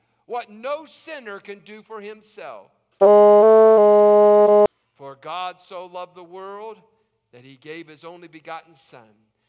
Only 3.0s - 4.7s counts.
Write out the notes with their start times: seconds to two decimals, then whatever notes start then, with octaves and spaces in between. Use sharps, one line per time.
3.01 G3
3.06 G#3
3.42 A3
3.77 G#3
4.48 G#3